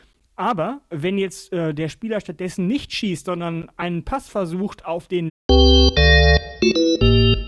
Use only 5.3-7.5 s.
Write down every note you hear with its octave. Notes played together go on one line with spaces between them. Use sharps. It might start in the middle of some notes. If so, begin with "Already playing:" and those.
C#2 C4 G4 B4 G5
C#2 D#3 A4 D5 F5
A3 F4 F#4
E4 B4
G#1 A2 A#3 G4